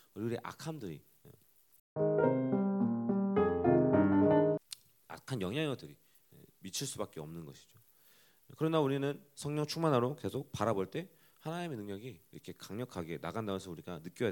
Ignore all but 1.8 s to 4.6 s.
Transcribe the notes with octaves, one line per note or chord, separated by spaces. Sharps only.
D#3 G#3
A#4
C3 C5
G3
A#2
G3
F2 G#4
C3 D#3 G#3 F4
G2 D#4
D4
D#3 G#3
D4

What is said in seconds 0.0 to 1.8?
우리의 악함들이 어,